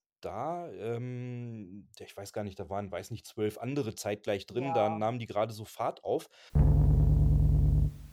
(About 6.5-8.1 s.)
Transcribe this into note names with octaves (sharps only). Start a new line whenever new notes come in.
G#1 D2